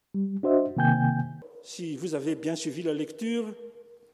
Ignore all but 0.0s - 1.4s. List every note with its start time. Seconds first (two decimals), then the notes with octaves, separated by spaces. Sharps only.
0.14 G3
0.43 D4 F#4 C5 D#5 E5
0.77 C3 D#3 A#3 G5 G#5 G6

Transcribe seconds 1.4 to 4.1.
si vous avez bien suivi la lecture,